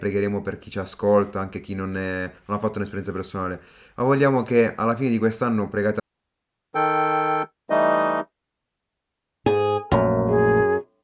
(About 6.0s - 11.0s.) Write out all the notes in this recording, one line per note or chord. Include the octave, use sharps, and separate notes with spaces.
D#3 A4 G5
E3 G3 A3 D#4 D#5
G#2 G#4
A#1 F#2 A#2 A3
G#4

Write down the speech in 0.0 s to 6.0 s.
pregheremo per chi ci ascolta, anche chi non, è- non ha fatto un'esperienza personale, ma vogliamo che alla fine di quest'anno pregate